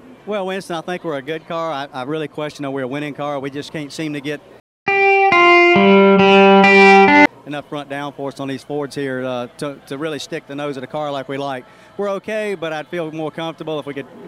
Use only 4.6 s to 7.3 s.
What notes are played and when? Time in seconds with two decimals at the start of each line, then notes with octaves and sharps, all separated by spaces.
4.88 G4
5.32 F4
5.76 G3
6.19 G3
6.64 G4
7.08 D4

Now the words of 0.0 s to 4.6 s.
Well, Winston, I think we're a good car. I, I really question that we're a winning car. We just can't seem to get